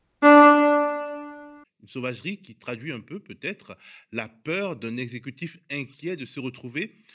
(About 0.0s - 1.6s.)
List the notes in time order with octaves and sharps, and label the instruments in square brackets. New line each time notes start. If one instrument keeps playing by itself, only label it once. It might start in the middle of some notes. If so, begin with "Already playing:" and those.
[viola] D4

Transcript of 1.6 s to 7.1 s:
Sauvagerie qui traduit un peu peut-être la peur d'un exécutif inquiet de se retrouver